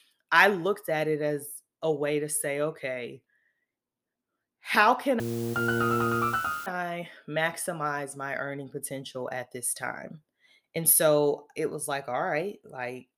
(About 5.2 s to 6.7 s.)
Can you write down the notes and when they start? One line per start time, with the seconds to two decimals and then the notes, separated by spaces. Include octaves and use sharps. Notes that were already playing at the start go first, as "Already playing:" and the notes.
Already playing: A#2
5.56 A#2 F6
5.68 F#6
5.80 D#6 F6
5.91 E6
6.00 D#6 F6
6.11 D#6 F6
6.22 D6 E6
6.33 E6 F#6
6.44 D#6 F6